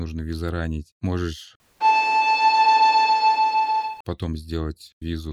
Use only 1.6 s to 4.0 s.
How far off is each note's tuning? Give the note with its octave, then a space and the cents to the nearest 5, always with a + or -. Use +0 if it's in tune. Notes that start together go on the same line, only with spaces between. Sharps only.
A5 -10